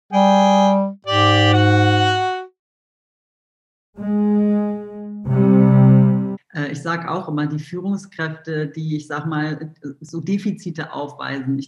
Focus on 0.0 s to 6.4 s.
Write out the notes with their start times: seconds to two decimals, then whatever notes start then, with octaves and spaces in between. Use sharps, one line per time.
0.13 G3 G#4 G5
1.07 G#2 G4 D5
1.53 F#4 F#5
3.99 G#3
5.26 C3 G3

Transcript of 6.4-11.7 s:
äh, ich sage auch immer, die Führungskräfte, die, ich sag mal, so Defizite aufweisen, ich